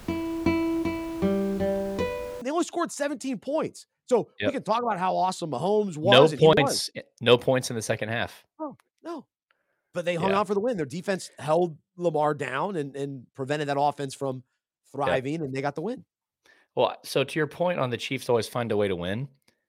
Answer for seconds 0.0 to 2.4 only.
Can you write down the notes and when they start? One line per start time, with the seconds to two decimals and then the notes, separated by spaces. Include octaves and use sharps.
0.08 E4
0.46 E4
0.85 E4
1.22 G3
1.60 G3
1.99 B4